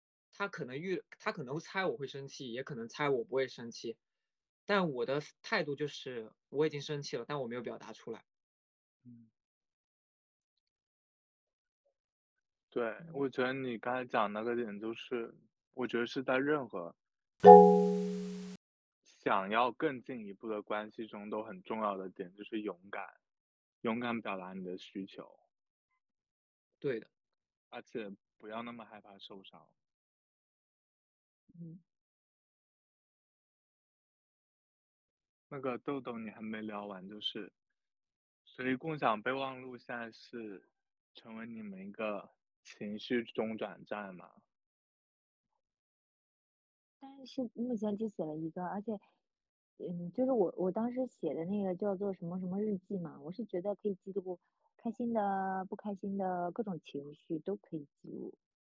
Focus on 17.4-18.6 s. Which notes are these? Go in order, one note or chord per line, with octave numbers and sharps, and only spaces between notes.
F#3 G#4 B4 F#5 G#5